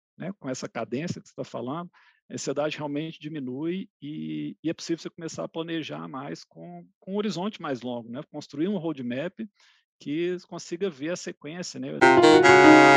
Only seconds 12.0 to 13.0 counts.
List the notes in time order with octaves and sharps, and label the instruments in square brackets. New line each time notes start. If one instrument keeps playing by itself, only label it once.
[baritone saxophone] C3 [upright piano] F4
[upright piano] F4
[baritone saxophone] D#3
[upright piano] F#4
[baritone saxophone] C#3 [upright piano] F#4
[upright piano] D#4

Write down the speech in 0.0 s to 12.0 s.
né, com essa cadência que você está falando, a ansiedade realmente diminui e, e, é possível você começar a planejar mais com, com um horizonte mais longo, né? construir um roadmap que consiga ver a sequência, né?